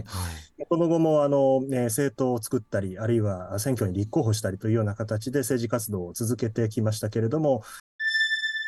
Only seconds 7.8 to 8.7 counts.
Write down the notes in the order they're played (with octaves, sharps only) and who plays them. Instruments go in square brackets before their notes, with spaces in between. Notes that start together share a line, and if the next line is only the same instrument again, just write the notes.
[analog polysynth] A6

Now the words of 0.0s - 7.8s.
はい、この後も、あの、ね、政党を作ったり、あるいは選挙に立候補したりというような形で政治活動を続けてきましたけれども、